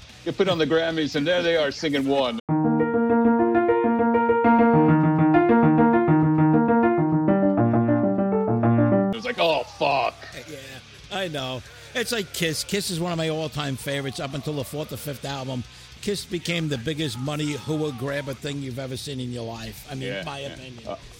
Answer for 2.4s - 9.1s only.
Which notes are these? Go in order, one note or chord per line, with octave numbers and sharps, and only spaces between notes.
D#3
A#3
A#4
A#3
A#3
A#3
F4
F4
A#4
A#3
A#3
A#4
A#4
A#3
A#3
D#3
D#3
D#3
D#3
F4
A#3
D#3
A#3
F4
D#3
D#3
D#3
A#3
A#3
F4
D#3
D#3
G3
D4
A#2
A#2
D4
G3
G3
A4
A#2
A#2
D4
G3